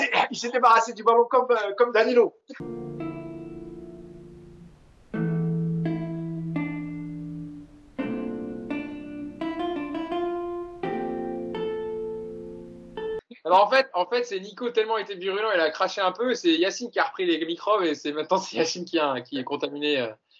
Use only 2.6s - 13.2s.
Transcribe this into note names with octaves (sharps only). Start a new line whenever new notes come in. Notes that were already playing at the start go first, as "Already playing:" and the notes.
Already playing: D2 D3 F3 A#3
E4
E2 E3 A3
E4
D4
C2 A#2 A3 C4 D4
D4
E4
F4
D4
E4
F4
A#2 F3 A3 C4 G4
A4
A4